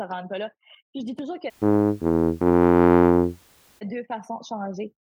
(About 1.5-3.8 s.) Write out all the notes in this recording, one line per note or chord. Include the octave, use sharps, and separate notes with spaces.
G#2
E2
F2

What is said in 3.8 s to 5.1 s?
y a deux façons de changer.